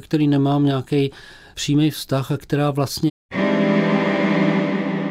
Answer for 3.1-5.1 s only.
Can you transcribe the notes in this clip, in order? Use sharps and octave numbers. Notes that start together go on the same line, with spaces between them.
E3 G3 G#3 C4 D4 D#4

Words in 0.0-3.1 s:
který nemám nějaký přímý vztah a která vlastně